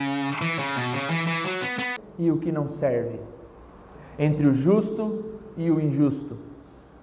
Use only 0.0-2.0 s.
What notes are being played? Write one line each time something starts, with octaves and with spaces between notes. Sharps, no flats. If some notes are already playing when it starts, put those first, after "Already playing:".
Already playing: C#3
E3
C#3
B2
C#3
E3
E3
F#3
B3
B3